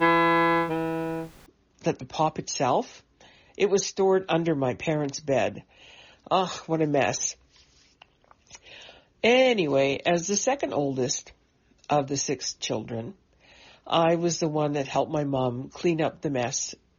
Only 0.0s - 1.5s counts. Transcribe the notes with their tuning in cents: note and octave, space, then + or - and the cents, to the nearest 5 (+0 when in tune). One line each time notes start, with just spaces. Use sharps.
E3 +30
E3 -20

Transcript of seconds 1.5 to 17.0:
that the pop itself, it was stored under my parents' bed. Ugh, what a mess. Anyway, as the second oldest of the six children, I was the one that helped my mom clean up the mess